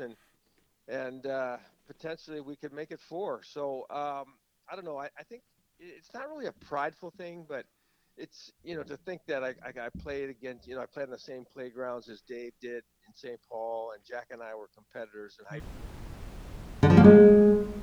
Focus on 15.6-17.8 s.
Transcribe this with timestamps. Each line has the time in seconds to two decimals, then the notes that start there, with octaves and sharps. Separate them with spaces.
16.83 D3
16.90 F3
16.97 A#3
17.04 G#3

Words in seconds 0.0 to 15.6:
and and uh, potentially we could make it four. So um, I don't know. I, I think it's not really a prideful thing, but it's you know to think that I, I, I played against you know I played on the same playgrounds as Dave did in St. Paul, and Jack and I were competitors in high